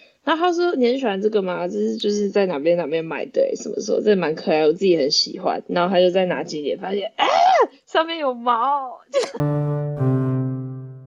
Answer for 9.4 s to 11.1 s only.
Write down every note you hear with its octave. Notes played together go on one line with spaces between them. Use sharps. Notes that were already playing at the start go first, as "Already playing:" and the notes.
Already playing: D3
C3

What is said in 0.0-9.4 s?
然后他说：“你很喜欢这个吗？这是就是在哪边哪边买的、欸，什么时候？这蛮可爱，我自己很喜欢。”然后他就再拿起脸，发现啊，上面有毛，